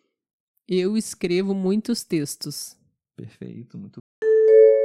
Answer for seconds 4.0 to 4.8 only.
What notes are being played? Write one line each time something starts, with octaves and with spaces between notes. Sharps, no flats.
A4
C#5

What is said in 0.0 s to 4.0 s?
Eu escrevo muitos textos. Perfeito, muito